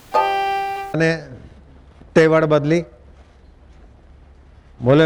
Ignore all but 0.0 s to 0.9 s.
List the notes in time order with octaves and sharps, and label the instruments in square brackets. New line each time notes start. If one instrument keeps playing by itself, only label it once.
[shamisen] F3 D#5 A5 [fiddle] G4